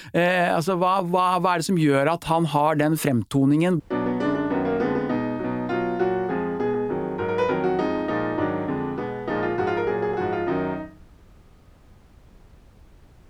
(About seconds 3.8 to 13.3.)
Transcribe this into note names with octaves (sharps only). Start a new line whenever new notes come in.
B2 F#3 D4
B3
F#2 D3 G#3 D4
D4
F#2 D#3 F#3 B3
A#3
F2 D3 F3 G#3 B3
B3
B2 G#3 D#4
B2 F#3
B2 F#3 F4
A#2 F#3 F#4
F2 F3 G#3 G#4
B2 G#3 G#4
G#4
F2 D#3 F#3
G#2 F#3 A#4
A#4
B4
F2 D#3 F#3 A#4
F#4
F2 F3 G#3 D#4
A#2 F3 G#3 D#4
G#2 D#3 F#3 D4
F2 D3 G#3
B2 G#3 B3
A#2 F3 G#3 D#4
F4
G#2 F3 G#3 F#4
F4
A#4
A#2 F#3 G#4
G#4
G#4
G#2 F3 G#3 F#4
F4
F#2 D#3 F#3 D#4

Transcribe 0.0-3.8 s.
Eh, altså, hva, hva, hva er det som gjør at han har den fremtoningen?